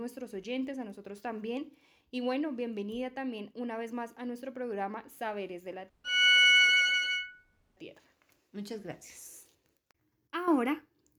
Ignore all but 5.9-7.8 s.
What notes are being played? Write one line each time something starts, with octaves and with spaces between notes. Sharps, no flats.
F#6 C#7